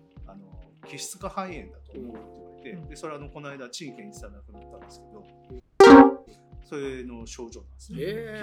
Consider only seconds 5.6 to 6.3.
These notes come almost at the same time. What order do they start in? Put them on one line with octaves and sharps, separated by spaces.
G4 A#4 C4 C#4